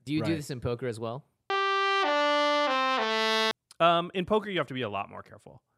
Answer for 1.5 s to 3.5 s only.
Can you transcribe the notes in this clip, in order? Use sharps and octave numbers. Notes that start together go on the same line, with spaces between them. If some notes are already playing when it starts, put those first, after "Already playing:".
Already playing: G4
D4
C4
A3